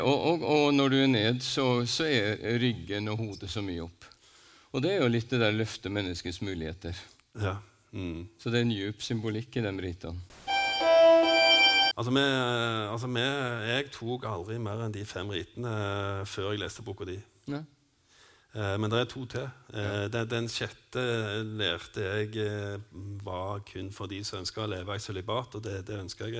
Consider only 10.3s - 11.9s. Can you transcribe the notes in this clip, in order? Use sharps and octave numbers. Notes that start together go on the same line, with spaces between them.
G5
E4
G5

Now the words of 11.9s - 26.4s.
Altså, vi, altså vi, jeg tok aldri mer enn de fem ritene eh, før jeg leste boka di. Ja. Eh, men det er to til. Ja. den, den sjette lærte jeg eh, var kun for de som ønska å leve i sølibat, og det, det ønska jeg